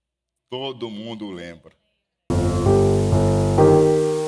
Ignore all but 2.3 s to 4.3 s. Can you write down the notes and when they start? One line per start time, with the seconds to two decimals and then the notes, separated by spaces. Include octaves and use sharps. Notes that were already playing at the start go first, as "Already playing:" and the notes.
Already playing: G1 F2
2.66 G1 G4
3.12 G1
3.58 D#3 G4